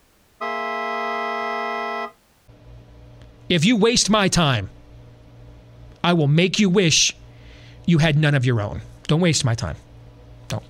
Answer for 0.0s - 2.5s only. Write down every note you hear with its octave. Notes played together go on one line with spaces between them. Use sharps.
A#3 G#4 E5 C6 D#6